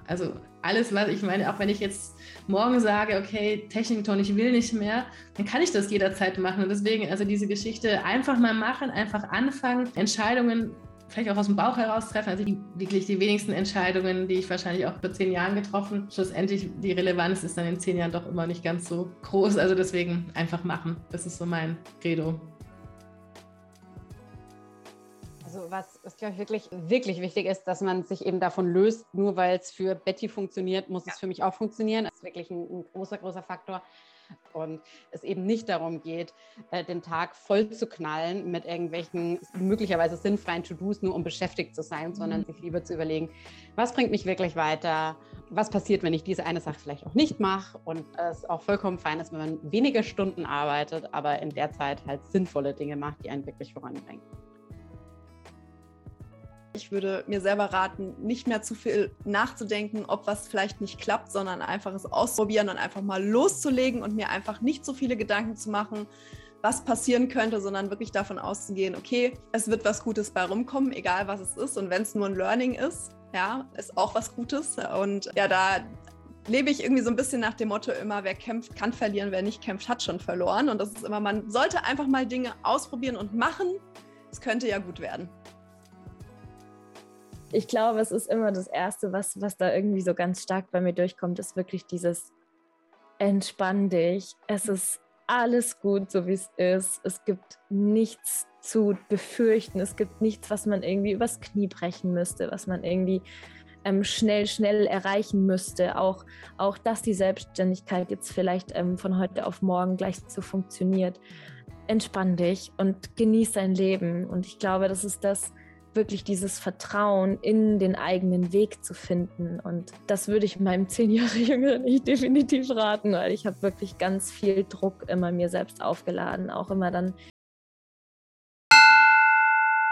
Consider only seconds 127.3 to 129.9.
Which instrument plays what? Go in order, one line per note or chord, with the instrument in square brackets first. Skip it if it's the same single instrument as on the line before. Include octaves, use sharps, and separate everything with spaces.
[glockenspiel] A5 F6 F#6 C7 E7